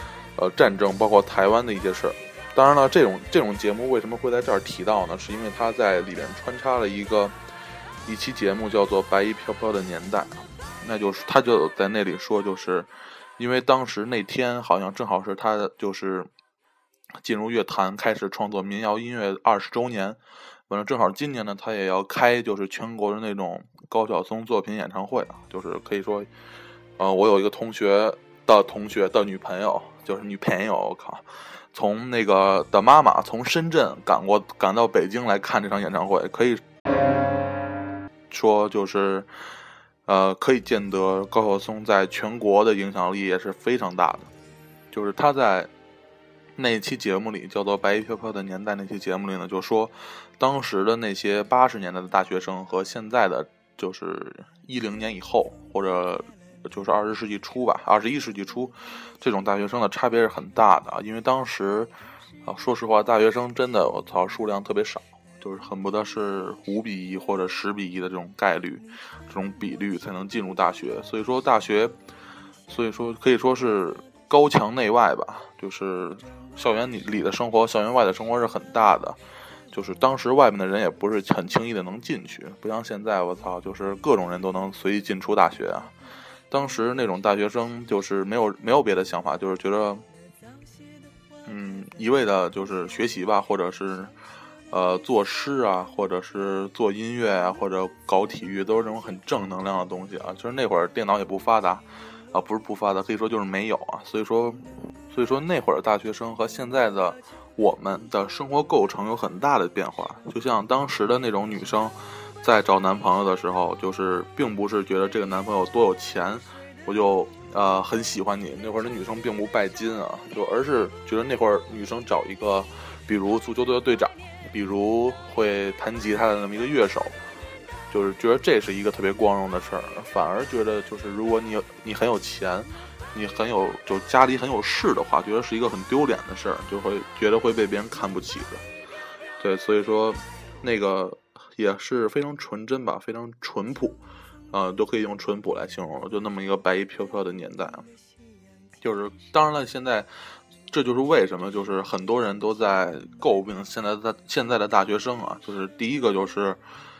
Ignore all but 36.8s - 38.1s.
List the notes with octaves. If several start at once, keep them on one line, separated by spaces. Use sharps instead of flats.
G2 C#3 C4 C#4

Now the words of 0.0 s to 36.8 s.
呃战争，包括台湾的一些事儿。当然了，这种这种节目为什么会在这儿提到呢？是因为他在里面穿插了一个一期节目，叫做《白衣飘飘的年代》，那就是他就在那里说，就是因为当时那天好像正好是他就是进入乐坛，开始创作民谣音乐二十周年。正好今年呢，他也要开就是全国的那种高晓松作品演唱会啊，就是可以说，呃，我有一个同学的同学的女朋友，就是女朋友，我靠，从那个的妈妈从深圳赶过赶到北京来看这场演唱会，可以